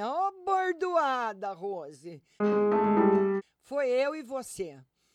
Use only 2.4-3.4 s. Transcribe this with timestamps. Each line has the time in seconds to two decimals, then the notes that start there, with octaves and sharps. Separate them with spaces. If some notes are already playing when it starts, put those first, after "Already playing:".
Already playing: G#3
2.52 G#3
2.72 A3
2.84 G#3
2.97 G3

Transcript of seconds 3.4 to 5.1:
Foi eu e você.